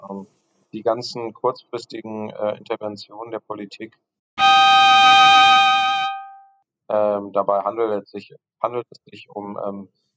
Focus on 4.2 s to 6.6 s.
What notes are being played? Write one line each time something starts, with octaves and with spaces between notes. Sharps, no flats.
G5 D#6